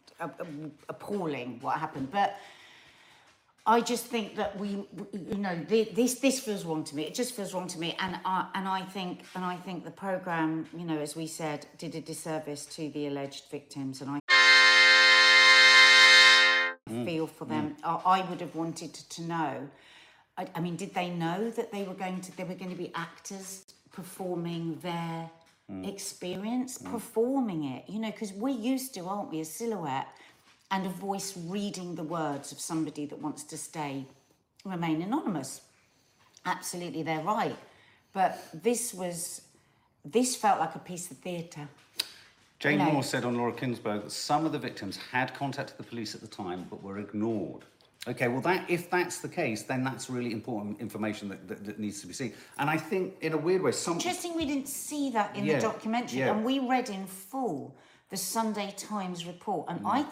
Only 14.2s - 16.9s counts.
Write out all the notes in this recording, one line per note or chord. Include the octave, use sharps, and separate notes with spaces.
C4 F4 A4 C5 D#5 C6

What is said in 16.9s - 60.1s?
mm. feel for them. Mm. I, I would have wanted to, know. I, I mean, did they know that they were going to they were going to be actors performing their mm. experience, performing it? You know, because we're used to, aren't we, a silhouette and a voice reading the words of somebody that wants to stay remain anonymous absolutely they're right but this was this felt like a piece of theatre Jane No. Moore said on Laura Kuenssberg that some of the victims had contacted the police at the time but were ignored. Okay, well, that if that's the case, then that's really important information that, that, that needs to be seen. And I think, in a weird way, some interesting we didn't see that in Yeah, the documentary yeah. and we read in full the sunday times report and i Mm.